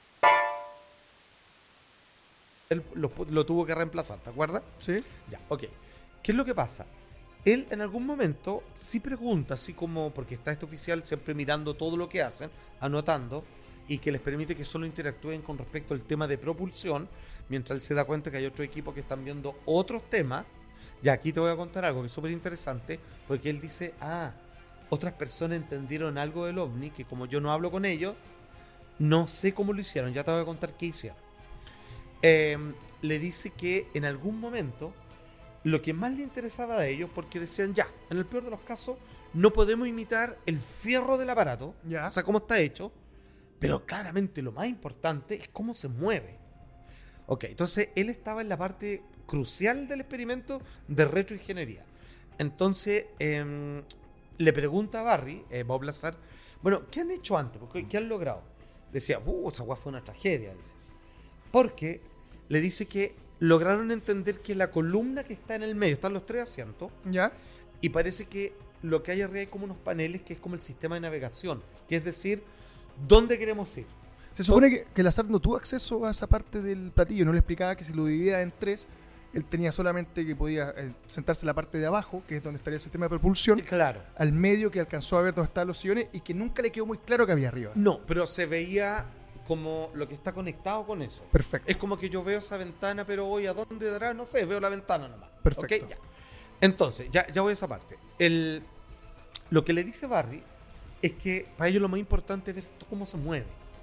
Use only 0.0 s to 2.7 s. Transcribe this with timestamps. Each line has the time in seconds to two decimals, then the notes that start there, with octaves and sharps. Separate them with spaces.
0.23 D5 F5 A5 B5 C#6